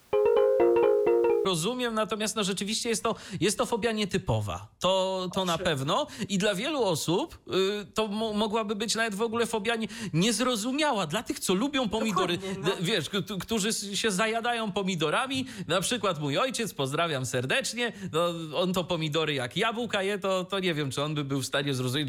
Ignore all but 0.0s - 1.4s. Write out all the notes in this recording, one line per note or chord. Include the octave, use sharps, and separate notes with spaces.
G#4 C5
A#4
G#4 C5
F4 A#4
A#4
G#4 C5
F4 A#4
A#4
G#4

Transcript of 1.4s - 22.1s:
rozumiem, natomiast no rzeczywiście jest to, jest to fobia nietypowa. To, to na pewno i dla wielu osób y, to mo- mogłaby być nawet w ogóle fobia nie, niezrozumiała. Dla tych, co lubią pomidory, no. wiesz, k- którzy się zajadają pomidorami, na przykład mój ojciec, pozdrawiam serdecznie, no, on to pomidory jak jabłka je, to, to nie wiem, czy on by był w stanie zrozumieć,